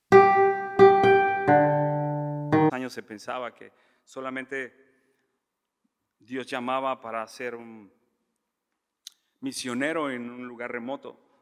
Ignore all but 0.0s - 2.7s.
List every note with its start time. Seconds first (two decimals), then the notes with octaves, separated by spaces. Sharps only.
0.12 G4
0.79 G4
1.03 G5
1.48 D3
2.52 D#3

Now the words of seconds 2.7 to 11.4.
años se pensaba que solamente Dios llamaba para ser un misionero en un lugar remoto.